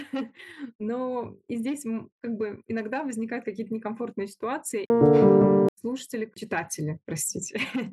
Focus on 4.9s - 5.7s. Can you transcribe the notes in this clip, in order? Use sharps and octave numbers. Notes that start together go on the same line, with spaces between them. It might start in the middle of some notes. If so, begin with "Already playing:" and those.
Already playing: A#3
D3
G3
G3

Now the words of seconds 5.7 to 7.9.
Слушатели, читатели, простите,